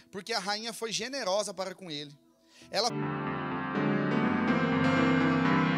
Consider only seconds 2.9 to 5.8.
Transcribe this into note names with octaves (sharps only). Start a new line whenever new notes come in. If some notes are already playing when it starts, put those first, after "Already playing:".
Already playing: D3 G3 A3
F2
F2
F2
D3 F#3 G#3
D3
A3 B3
G1
E3 A#3 C4
G1
A#3 C4
E3
E3
G2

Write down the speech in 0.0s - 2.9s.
porque a rainha foi generosa para com ele. Ela